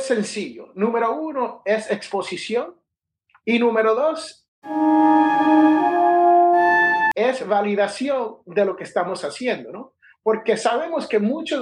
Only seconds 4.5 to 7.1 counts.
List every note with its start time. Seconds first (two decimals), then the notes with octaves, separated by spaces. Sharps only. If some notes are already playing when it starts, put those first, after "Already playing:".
4.68 D4 D#4 G#5
5.38 D#4
5.79 F4
6.56 A5